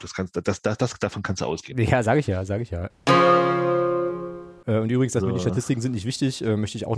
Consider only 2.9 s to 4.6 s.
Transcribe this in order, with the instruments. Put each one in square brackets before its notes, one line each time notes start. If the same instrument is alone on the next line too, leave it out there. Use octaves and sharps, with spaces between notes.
[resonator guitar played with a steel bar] C#3 F3 C5